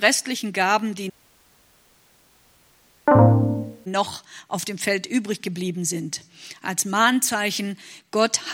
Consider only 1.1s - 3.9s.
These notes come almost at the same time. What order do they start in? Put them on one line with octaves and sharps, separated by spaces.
D4 C4 A2 A#3